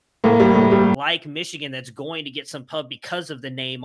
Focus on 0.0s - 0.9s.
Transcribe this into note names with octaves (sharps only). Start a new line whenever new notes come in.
A2 A#3
G3
A2
G3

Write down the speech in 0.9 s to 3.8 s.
like Michigan that's going to get some pub because of the name